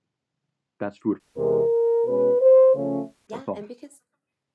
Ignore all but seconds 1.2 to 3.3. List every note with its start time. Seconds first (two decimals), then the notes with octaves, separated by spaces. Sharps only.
1.36 E2 C3 E3 G#3 A#4
2.06 B2 G#3 C#4 B4
2.41 C5
2.75 C#3 F3 A3 C#4